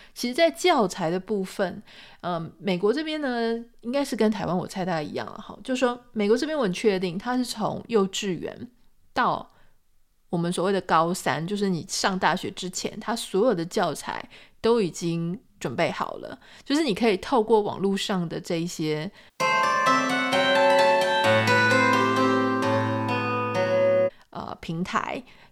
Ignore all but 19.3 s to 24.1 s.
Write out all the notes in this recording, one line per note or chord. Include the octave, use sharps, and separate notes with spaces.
A3 C5
D5
C4 E5
F#5
F#3 G5
A5
B5
A3 A5
G5
A2 F#5
B4
C4 C5
G4
C4 G4
A2
B3
F#3